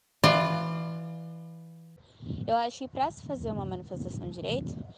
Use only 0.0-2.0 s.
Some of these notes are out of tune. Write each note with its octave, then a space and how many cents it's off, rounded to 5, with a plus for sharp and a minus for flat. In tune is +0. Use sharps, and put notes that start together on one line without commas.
E3 +0 F4 +0 D5 +35